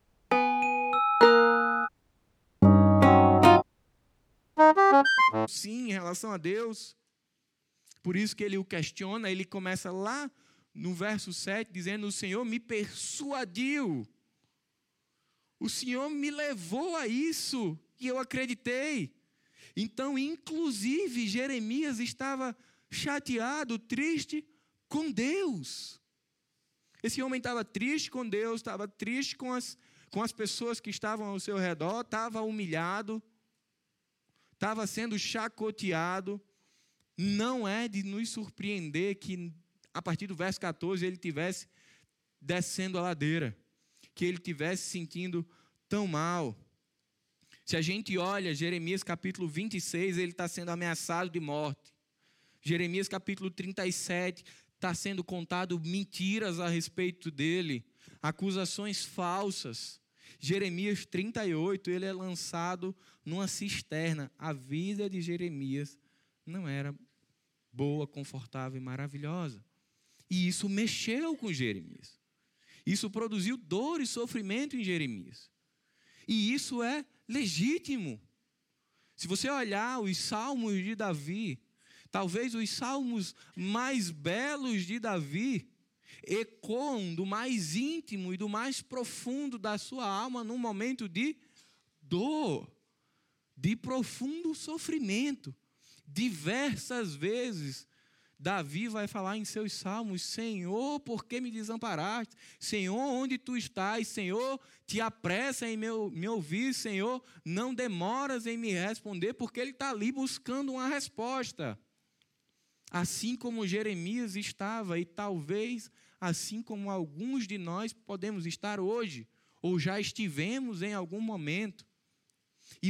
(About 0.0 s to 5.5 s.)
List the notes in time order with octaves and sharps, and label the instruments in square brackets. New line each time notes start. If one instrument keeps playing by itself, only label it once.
[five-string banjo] B3 [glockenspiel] G#5
[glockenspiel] D#7
E6
[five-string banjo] A#3 A#4 [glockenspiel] D#6 F#6
[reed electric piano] G2 [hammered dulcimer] C#4 D#4
[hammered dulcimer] F#3 C4 [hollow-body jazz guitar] C#4
[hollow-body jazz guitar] D#4 F4
[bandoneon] D#4
G4
C#4
G6
C6
A2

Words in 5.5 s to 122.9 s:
sim, em relação a Deus. Por isso que ele o questiona, ele começa lá no verso 7 dizendo: O Senhor me persuadiu, o Senhor me levou a isso e eu acreditei. Então, inclusive, Jeremias estava chateado, triste com Deus. Esse homem estava triste com Deus, estava triste com as, com as pessoas que estavam ao seu redor, estava humilhado, estava sendo chacoteado. Não é de nos surpreender que, a partir do verso 14, ele tivesse descendo a ladeira, que ele tivesse sentindo tão mal. Se a gente olha Jeremias capítulo 26, ele está sendo ameaçado de morte. Jeremias capítulo 37, está sendo contado mentiras a respeito dele, acusações falsas. Jeremias 38, ele é lançado numa cisterna. A vida de Jeremias não era boa, confortável e maravilhosa. E isso mexeu com Jeremias. Isso produziu dor e sofrimento em Jeremias. E isso é legítimo. Se você olhar os salmos de Davi, talvez os salmos mais belos de Davi ecoam do mais íntimo e do mais profundo da sua alma num momento de dor, de profundo sofrimento. Diversas vezes Davi vai falar em seus salmos: Senhor, por que me desamparaste? Senhor, onde tu estás? Senhor, te apressa em me ouvir. Senhor, não demoras em me responder, porque ele está ali buscando uma resposta. Assim como Jeremias estava, e talvez assim como alguns de nós podemos estar hoje, ou já estivemos em algum momento. E